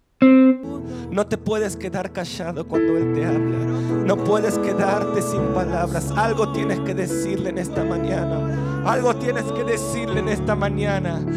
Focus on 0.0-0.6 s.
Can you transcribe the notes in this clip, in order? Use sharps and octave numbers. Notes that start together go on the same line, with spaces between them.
C4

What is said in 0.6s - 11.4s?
No te puedes quedar callado cuando Él te habla. No puedes quedarte sin palabras. Algo tienes que decirle en esta mañana. Algo tienes que decirle en esta mañana.